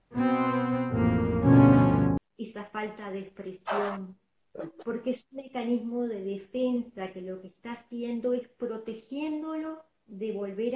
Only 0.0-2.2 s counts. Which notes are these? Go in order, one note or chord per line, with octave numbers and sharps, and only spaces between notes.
B2 B3 C4
A1 F2 A#3
D2 G2 B2 D3 F3 C#4